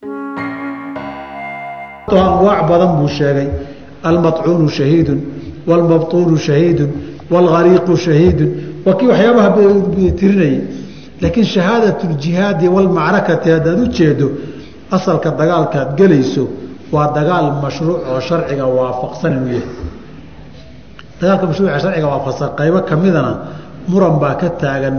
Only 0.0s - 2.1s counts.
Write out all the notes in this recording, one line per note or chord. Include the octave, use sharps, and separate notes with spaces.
G#3 C#4
A#1 A#6 C7
C#2
F5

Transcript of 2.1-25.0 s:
taho anwaac badan buu sheegay. Almacuunu shahiidun waalmabtuunu shahiidun waalghariiqu shahiidun. Waa kii waxyaabaha tirinayay. Laakiin shahaadatu waalmacrakati haddaad u jeedo asalka dagaalkaad gelayso waa dagaal mashruuc oo sharciga waafaqsan inuu yahay dagaalka mashruuca sharciga waafaqsan qaybo ka midana muran baa ka taagan